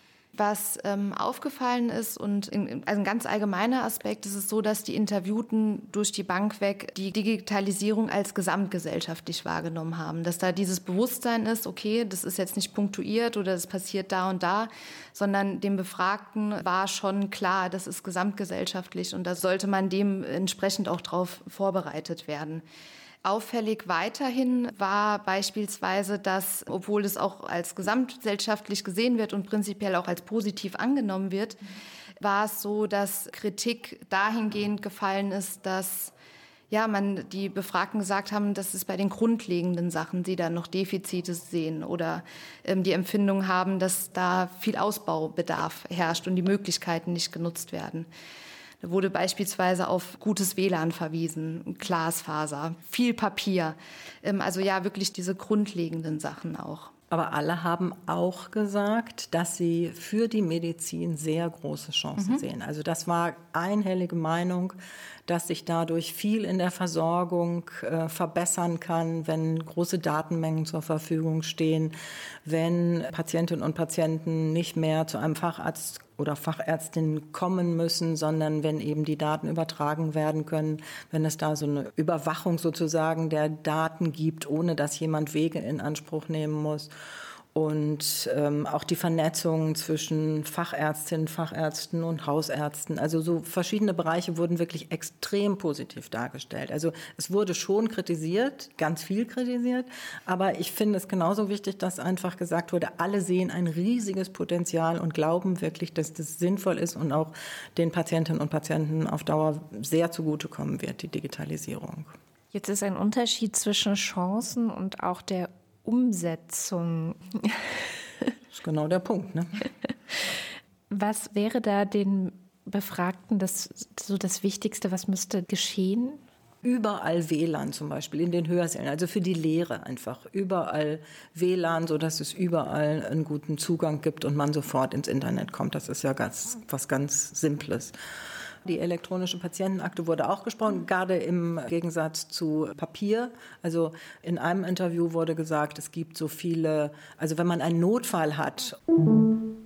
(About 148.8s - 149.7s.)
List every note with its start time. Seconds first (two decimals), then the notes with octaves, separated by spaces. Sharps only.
148.89 E4
148.98 D#3
149.07 A3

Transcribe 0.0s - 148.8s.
Was ähm, aufgefallen ist und in, also ein ganz allgemeiner Aspekt ist es so, dass die Interviewten durch die Bank weg die Digitalisierung als gesamtgesellschaftlich wahrgenommen haben. Dass da dieses Bewusstsein ist, okay, das ist jetzt nicht punktuiert oder das passiert da und da, sondern dem Befragten war schon klar, das ist gesamtgesellschaftlich und da sollte man dementsprechend auch darauf vorbereitet werden. Auffällig weiterhin war beispielsweise, dass, obwohl es auch als gesamtgesellschaftlich gesehen wird und prinzipiell auch als positiv angenommen wird, war es so, dass Kritik dahingehend gefallen ist, dass ja, man die Befragten gesagt haben, dass es bei den grundlegenden Sachen sie da noch Defizite sehen oder ähm, die Empfindung haben, dass da viel Ausbaubedarf herrscht und die Möglichkeiten nicht genutzt werden. Da wurde beispielsweise auf gutes WLAN verwiesen, Glasfaser, viel Papier. Ähm, also ja, wirklich diese grundlegenden Sachen auch. Aber alle haben auch gesagt, dass sie für die Medizin sehr große Chancen mhm. sehen. Also das war einhellige Meinung, dass sich dadurch viel in der Versorgung äh, verbessern kann, wenn große Datenmengen zur Verfügung stehen, wenn Patientinnen und Patienten nicht mehr zu einem Facharzt oder Fachärztin kommen müssen, sondern wenn eben die Daten übertragen werden können, wenn es da so eine Überwachung sozusagen der Daten gibt, ohne dass jemand Wege in Anspruch nehmen muss und ähm, auch die Vernetzung zwischen Fachärztinnen, Fachärzten und Hausärzten. Also so verschiedene Bereiche wurden wirklich extrem positiv dargestellt. Also es wurde schon kritisiert, ganz viel kritisiert, aber ich finde es genauso wichtig, dass einfach gesagt wurde, alle sehen ein riesiges Potenzial und glauben wirklich, dass das sinnvoll ist und auch den Patientinnen und Patienten auf Dauer sehr zugutekommen wird, die Digitalisierung. Jetzt ist ein Unterschied zwischen Chancen und auch der Umsetzung. Das ist genau der Punkt. Ne? Was wäre da den Befragten das so das Wichtigste, was müsste geschehen? überall WLAN zum Beispiel in den Hörsälen, also für die Lehre einfach überall WLAN, so dass es überall einen guten Zugang gibt und man sofort ins Internet kommt. Das ist ja ganz, was ganz Simples. Die elektronische Patientenakte wurde auch gesprochen, gerade im Gegensatz zu Papier. Also in einem Interview wurde gesagt, es gibt so viele, also wenn man einen Notfall hat